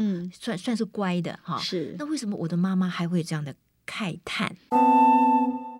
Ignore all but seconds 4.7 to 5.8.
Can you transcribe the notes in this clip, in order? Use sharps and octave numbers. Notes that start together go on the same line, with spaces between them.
B3 C4 A5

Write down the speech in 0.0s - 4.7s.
嗯，算算是乖的哈。是那为什么我的妈妈还会有这样的？慨叹